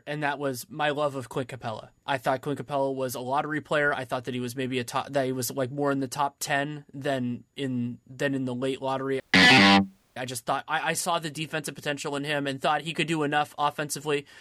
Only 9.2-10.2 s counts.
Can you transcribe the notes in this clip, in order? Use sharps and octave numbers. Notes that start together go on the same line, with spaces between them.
F#2
B3
C3
G2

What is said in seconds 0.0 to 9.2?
and that was my love of Clint Capela. I thought Clint Capela was a lottery player. I thought that he was maybe a top that he was like more in the top ten than in than in the late lottery.